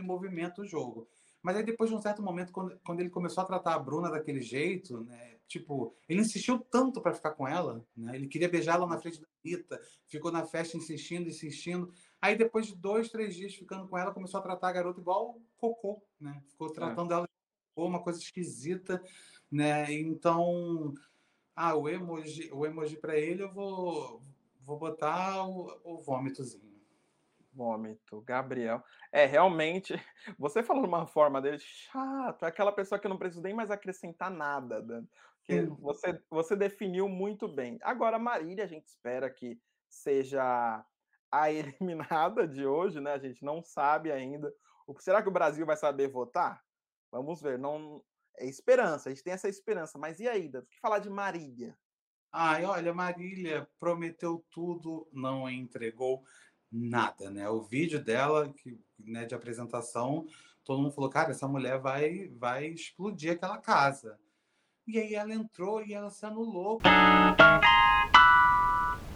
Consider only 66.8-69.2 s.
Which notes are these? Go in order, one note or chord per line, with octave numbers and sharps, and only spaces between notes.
F#3 D4 D#4 G#4 A4
D#3 G#3 E5 C#6 F6
G#4 A#5 C6
B5 D6 E6 F#6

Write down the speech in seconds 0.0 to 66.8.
movimenta o jogo. Mas aí depois de um certo momento, quando, quando ele começou a tratar a Bruna daquele jeito, né? Tipo, ele insistiu tanto para ficar com ela, né? Ele queria beijá-la na frente da Rita, ficou na festa insistindo, insistindo. Aí depois de dois, três dias ficando com ela, começou a tratar a garota igual cocô, né? Ficou é. tratando é. ela uma coisa esquisita, né? Então, ah, o emoji, o emoji para ele eu vou vou botar o, o vômitozinho vômito, Gabriel. É, realmente, você falou de uma forma dele chato, é aquela pessoa que eu não preciso nem mais acrescentar nada, Dan, que você, você definiu muito bem. Agora, Marília, a gente espera que seja a eliminada de hoje, né? A gente não sabe ainda. Será que o Brasil vai saber votar? Vamos ver. Não é esperança, a gente tem essa esperança. Mas e aí, Dan? O que falar de Marília? Ai, olha, Marília prometeu tudo, não entregou nada, né? O vídeo dela, que, né, de apresentação, todo mundo falou, cara, essa mulher vai, vai explodir aquela casa. E aí ela entrou e ela se anulou